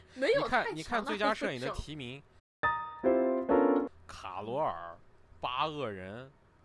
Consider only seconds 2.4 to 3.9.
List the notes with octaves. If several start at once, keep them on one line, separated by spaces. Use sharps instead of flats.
A#5 D#6 A6
C4 E4 F4 G4 C5
B3 C#4 D4 F4 A4 A#4